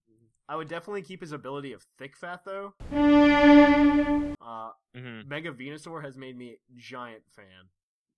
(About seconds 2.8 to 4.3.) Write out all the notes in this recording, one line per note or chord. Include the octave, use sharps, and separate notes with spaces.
D4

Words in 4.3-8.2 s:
Uh, Mm-hmm. Mega Venusaur has made me a giant fan.